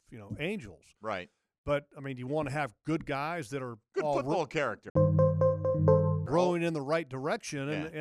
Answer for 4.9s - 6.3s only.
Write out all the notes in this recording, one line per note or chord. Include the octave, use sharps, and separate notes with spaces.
G2 D#3 C5
C5
C5
C5
G2 D#3
A4 C5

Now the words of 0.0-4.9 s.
you know angels, right. But I mean, you want to have good guys that are Good all football ro- character.